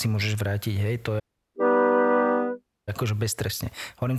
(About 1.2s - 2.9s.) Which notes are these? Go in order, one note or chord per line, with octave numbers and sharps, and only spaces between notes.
G3 B3 D#4 G4 B4